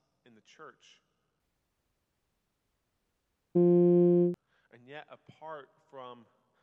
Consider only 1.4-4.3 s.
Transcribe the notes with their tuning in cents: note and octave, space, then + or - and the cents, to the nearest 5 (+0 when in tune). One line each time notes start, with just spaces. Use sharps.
F3 +5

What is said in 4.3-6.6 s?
And yet, apart from